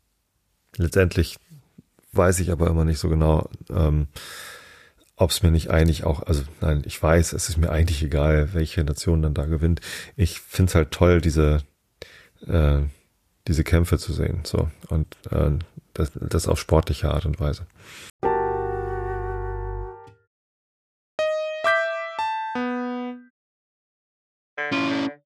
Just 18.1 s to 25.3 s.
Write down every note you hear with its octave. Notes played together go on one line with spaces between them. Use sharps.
G1 F#4 G4 A#4 A5
D#5
E5 D6 G6 B6
A5
B3
D3
C#4 E4 F4
D3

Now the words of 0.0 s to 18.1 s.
letztendlich weiß ich aber immer nicht so genau, ähm, ob es mir nicht eigentlich auch, also nein, ich weiß, es ist mir eigentlich egal, welche Nation dann da gewinnt. Ich find's halt toll, diese äh, diese Kämpfe zu sehen. So. Und äh, das, das auf sportliche Art und Weise.